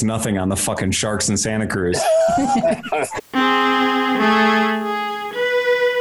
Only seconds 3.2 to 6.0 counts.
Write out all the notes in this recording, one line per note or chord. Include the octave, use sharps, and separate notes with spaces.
C4 G#4
A3 G#4
G#4
B4